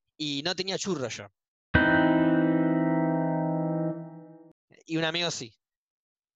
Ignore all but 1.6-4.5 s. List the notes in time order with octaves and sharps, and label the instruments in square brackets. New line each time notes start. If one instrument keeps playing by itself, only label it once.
[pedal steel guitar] E3 C4 D#4 B4 G6